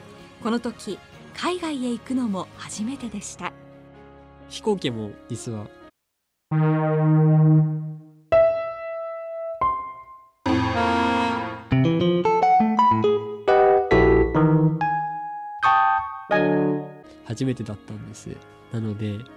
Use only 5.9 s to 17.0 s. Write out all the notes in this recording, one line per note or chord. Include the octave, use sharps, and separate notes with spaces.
D#3
E5
C6
F2 A2
A#3
C3
E3
F3
A4
F#5
A3
B5
A2
G#4
G4 B4 D#5 F#5
A#1 E4 F#4 G4 A4 B6
D#3 E3 D#4
G#5
G5 A5 C#6 D#6 G6
D3 F#3 D#5 G#5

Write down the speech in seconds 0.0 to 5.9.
この時海外へ行くのも初めてでした。飛行機も実は